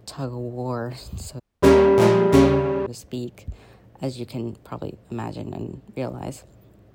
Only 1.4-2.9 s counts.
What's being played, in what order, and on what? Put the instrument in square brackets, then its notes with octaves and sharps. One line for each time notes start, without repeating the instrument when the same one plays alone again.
[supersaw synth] D#2 D#3 A#3 C#4 [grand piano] G3
[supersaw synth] A#2 F3 G#3
D#2 C#3 G3 C#4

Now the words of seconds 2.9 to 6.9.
to speak, as you can probably imagine and realize.